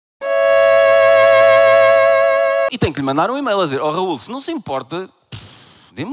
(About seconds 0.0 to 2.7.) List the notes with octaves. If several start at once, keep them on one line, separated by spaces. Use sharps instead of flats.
C#5 E5